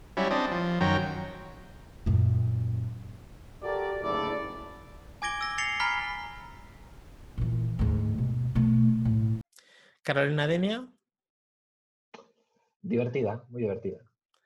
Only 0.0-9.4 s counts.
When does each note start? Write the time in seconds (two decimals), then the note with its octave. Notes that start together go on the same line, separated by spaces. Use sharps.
0.17 F#3 G3 C#4 E4
0.31 C4 D4 D#5
0.51 F3
0.81 F#2 D#3 F#3 G5 A#5
2.06 F#2 A#2
3.64 F#4 G4 A4 A#4 D5
4.02 F#1 D2 G#2 E4 A4 D5
5.22 G#5 D6 G#6 A#6 D7 G7
5.41 E6 A#6
5.58 A6 A#6 C7 C#7 F7 G7
5.80 G#5 A#5 B5 F6 B6 G7
7.38 A#2 E3
7.79 D2 G#2
8.18 B2
8.55 B2 A3
9.05 A2